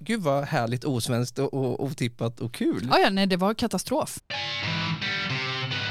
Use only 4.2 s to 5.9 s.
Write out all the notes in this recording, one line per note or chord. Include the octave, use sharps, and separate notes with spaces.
D5 G#5
G#2 E3
G3 B3
C3
G#2 B3